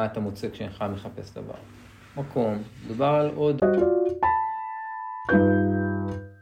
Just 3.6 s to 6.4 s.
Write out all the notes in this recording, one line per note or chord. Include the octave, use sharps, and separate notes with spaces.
G3 F#4 C5 D#5
F4 F#4 D5
A5 B5
G2 D#4 F4 B4 G6